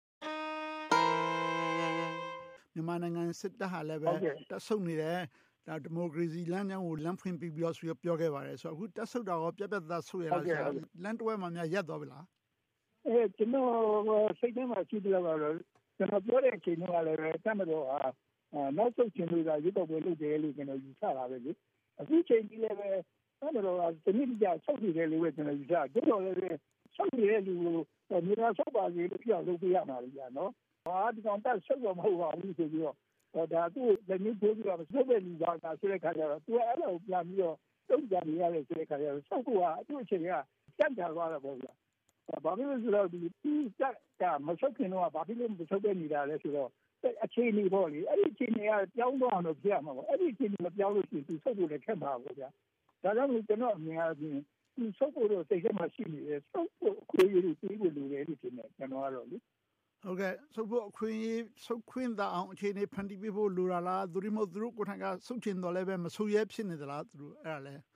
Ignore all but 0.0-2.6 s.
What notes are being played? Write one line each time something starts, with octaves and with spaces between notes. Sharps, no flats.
D#4
E3 A#4 C5 B5